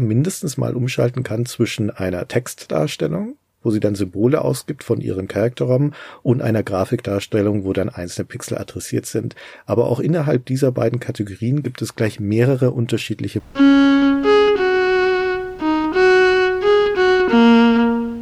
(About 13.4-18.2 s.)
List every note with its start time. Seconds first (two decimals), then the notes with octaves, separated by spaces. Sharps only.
13.57 C#4
14.25 G#4
14.59 F#4
15.60 D#4
15.94 F#4
16.63 G#4
16.97 F#4
17.30 A#3